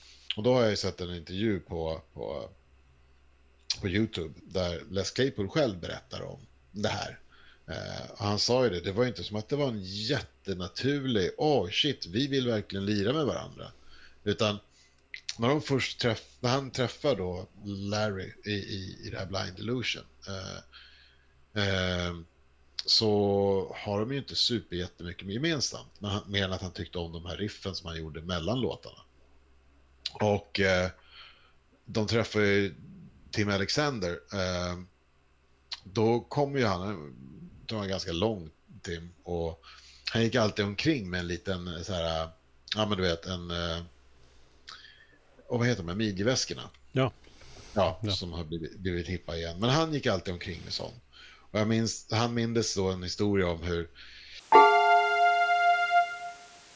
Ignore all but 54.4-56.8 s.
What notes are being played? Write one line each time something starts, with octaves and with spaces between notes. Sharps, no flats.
G#4 F5 F#5 A5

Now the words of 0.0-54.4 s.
Och då har jag ju sett en intervju på, på, på YouTube där Les Claypool själv berättar om det här. Eh, han sa ju det, det var inte som att det var en jättenaturlig, åh oh, shit, vi vill verkligen lira med varandra. Utan när, de först träff, när han träffar då Larry i, i, i det här Blind Illusion eh, eh, så har de ju inte super jättemycket gemensamt. Men mer än att han tyckte om de här riffen som han gjorde mellan låtarna. Och eh, de träffar ju Tim Alexander. Eh, då kommer ju han, han är ganska lång Tim. Och han gick alltid omkring med en liten så här, ja men du vet en, eh, och vad heter de, midjeväskorna. Ja. ja. Ja, som har blivit, blivit hippa igen. Men han gick alltid omkring med sånt. Och jag minns, han mindes då en historia om hur,